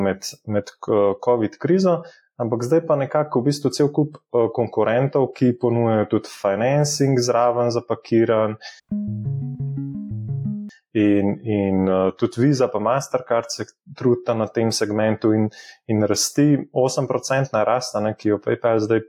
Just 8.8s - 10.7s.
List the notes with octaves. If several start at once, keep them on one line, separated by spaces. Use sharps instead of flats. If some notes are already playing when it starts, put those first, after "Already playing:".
G#3
A2
C#3
B3
C#3
C#4
G#3
A2
C#3
G#3